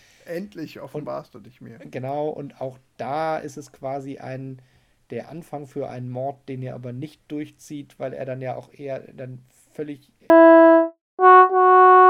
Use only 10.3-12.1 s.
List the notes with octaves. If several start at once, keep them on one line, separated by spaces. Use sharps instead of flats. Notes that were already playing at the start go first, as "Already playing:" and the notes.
Already playing: E4
F#4
F#4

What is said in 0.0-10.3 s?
Endlich offenbarst und, du dich mir. Genau, und auch da ist es quasi ein, der Anfang für einen Mord, den er aber nicht durchzieht, weil er dann ja auch eher dann völlig